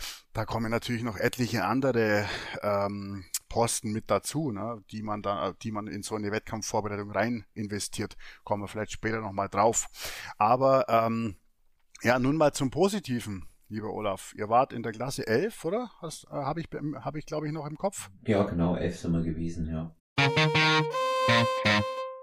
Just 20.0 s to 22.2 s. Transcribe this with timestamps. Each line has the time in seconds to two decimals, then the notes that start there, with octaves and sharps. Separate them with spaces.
20.18 C#3 A#4
20.37 D#3
20.55 D#3
20.92 C5
21.29 A#2
21.65 G#2 C5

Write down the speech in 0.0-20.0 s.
Da kommen natürlich noch etliche andere ähm, Posten mit dazu, ne, die man da, die man in so eine Wettkampfvorbereitung rein investiert. Kommen wir vielleicht später nochmal drauf. Aber ähm, ja, nun mal zum Positiven, lieber Olaf. Ihr wart in der Klasse 11, oder? Äh, Habe ich, hab ich glaube ich, noch im Kopf. Ja, genau, 11 sind wir gewesen, ja.